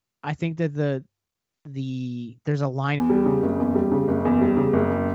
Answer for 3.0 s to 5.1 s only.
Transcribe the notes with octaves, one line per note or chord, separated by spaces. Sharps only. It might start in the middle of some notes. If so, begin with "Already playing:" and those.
Already playing: E2
G3
C#3
F#1
E2
G3
C#3
F#1
E2
G3
C#3
F#1